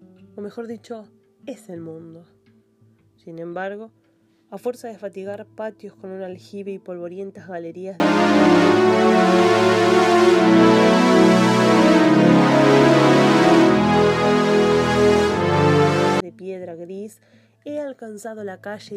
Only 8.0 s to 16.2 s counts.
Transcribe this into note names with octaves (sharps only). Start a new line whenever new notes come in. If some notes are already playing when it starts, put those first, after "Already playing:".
Already playing: G#2 F3 G#3 D4 D#4 F4
F#4
A2 F#3 A3
F4
F4
B2 F#3 A3 E4
D#4
C#3 F3 G#3 B3
E4
F#4
F#4
E2 B2 G#3 G#4
G#4
G#4
G2 D3 F3 A4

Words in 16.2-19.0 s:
de piedra gris, he alcanzado la calle